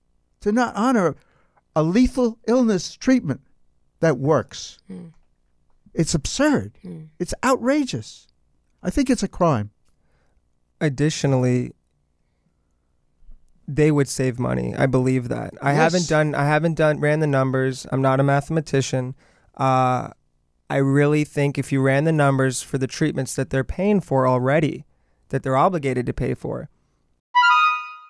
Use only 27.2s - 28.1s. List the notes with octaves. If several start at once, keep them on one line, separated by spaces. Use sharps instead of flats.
B5
F6
D#6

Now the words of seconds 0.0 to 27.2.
to not honor a lethal illness treatment that works? Mm. It's absurd. Mm. It's outrageous. I think it's a crime. Additionally, they would save money. I believe that. I Yes. haven't done. I haven't done ran the numbers. I'm not a mathematician. Uh, I really think if you ran the numbers for the treatments that they're paying for already, that they're obligated to pay for,